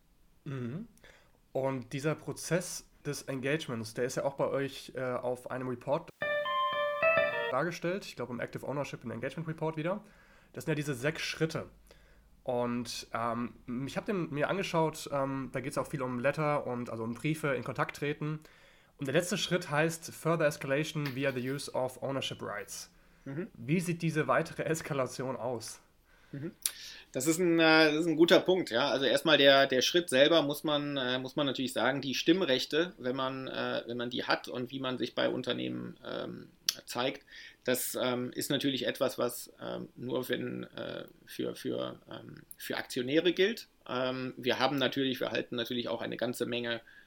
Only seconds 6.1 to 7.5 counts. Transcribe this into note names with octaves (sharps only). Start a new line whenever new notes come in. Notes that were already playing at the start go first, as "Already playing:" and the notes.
D5
C6
D5
E5
D5
A#4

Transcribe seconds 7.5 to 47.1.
dargestellt. Ich glaube im Active Ownership and Engagement Report wieder. Das sind ja diese sechs Schritte. Und ähm, ich habe den mir angeschaut, ähm, da geht es auch viel um Letter und also um Briefe in Kontakt treten. Und der letzte Schritt heißt Further Escalation via the use of Ownership Rights. Mhm. Wie sieht diese weitere Eskalation aus? Mhm. Das ist ein, äh, das ist ein guter Punkt, ja. Also erstmal der, der Schritt selber muss man, äh, muss man natürlich sagen, die Stimmrechte, wenn man, äh, wenn man die hat und wie man sich bei Unternehmen ähm, zeigt, das ähm, ist natürlich etwas, was ähm, nur wenn, äh, für, für, für Aktionäre gilt. Wir haben natürlich, wir halten natürlich auch eine ganze Menge